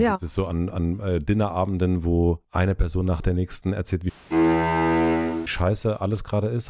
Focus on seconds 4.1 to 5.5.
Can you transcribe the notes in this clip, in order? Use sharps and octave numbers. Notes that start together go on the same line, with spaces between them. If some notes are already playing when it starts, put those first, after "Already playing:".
E2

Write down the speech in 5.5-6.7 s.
scheiße alles gerade ist.